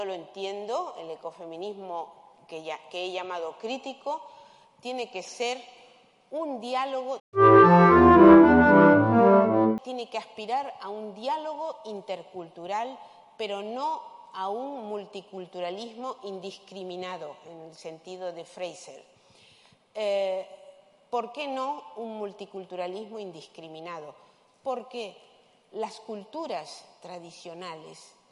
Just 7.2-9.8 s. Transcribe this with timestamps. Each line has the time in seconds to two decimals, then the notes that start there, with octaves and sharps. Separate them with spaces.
7.36 A2 G4
7.51 G4
7.61 F3 A4
7.78 G4
7.87 E2 F4
8.13 E3 G3 E4
8.39 E2 D4
8.56 D4
8.65 E3 G3
8.75 D4
8.91 A2
9.09 A#3
9.17 G3
9.26 A3
9.43 A2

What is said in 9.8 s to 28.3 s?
tiene que aspirar a un diálogo intercultural, pero no a un multiculturalismo indiscriminado, en el sentido de Fraser. Eh, ¿Por qué no un multiculturalismo indiscriminado? Porque las culturas tradicionales,